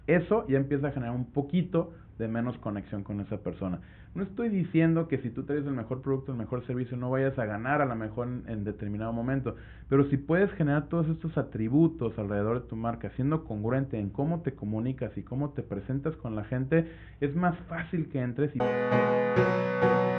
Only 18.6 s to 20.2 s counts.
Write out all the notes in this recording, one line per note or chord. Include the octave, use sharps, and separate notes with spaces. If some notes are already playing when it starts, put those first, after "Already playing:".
Already playing: B2 G#3 B3 F#5
B2 G#3 B3
B2 F#3 B3
B2 F#3 B3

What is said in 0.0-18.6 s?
Eso ya empieza a generar un poquito de menos conexión con esa persona. No estoy diciendo que si tú traes el mejor producto, el mejor servicio, no vayas a ganar a lo mejor en, determinado momento, pero si puedes generar todos estos atributos alrededor de tu marca, siendo congruente en cómo te comunicas y cómo te presentas con la gente, es más fácil que entres y